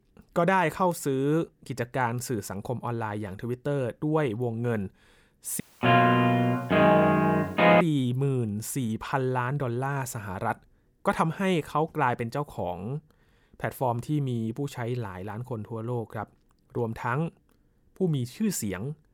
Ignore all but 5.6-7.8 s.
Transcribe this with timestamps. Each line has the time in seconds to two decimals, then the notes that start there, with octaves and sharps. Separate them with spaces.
5.83 B2 F#3 A#3 F4
6.71 F#2 D#3 G#3
7.58 F3 G#3 B3 D#4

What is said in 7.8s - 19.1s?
44,000 ล้านดอลลาร์สหรัฐ ก็ทำให้เขากลายเป็นเจ้าของแพลตฟอร์มที่มีผู้ใช้หลายล้านคนทั่วโลกครับรวมทั้งผู้มีชื่อเสียง